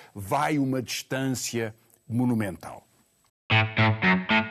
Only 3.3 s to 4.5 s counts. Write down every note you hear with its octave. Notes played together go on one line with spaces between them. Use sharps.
A2
A2
F#2
A2